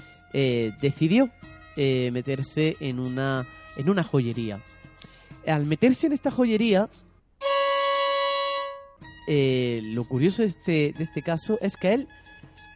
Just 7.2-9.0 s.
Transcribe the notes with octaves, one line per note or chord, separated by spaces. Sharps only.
C#5 B5